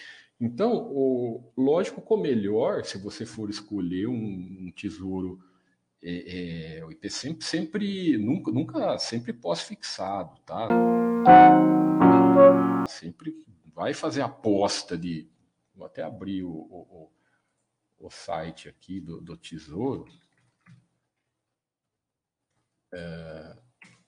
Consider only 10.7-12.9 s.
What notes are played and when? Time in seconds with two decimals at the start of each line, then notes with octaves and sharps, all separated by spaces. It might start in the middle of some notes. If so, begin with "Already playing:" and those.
Already playing: F3 A#3 F4
11.26 D#3 F#3 C4 F#5
12.00 A#2 F#3 C#4
12.36 C#5